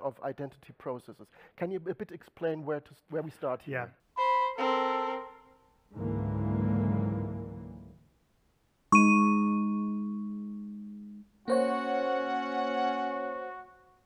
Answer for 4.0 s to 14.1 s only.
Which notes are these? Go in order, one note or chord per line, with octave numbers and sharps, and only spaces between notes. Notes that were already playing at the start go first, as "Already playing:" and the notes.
C5 B5
C4 A4 A#4
C#2 G#2 D3 E3 F#3 A#3
G#3 D#4 C#6 D#7
A#3 C#4 F#4 C5 C#5 F#5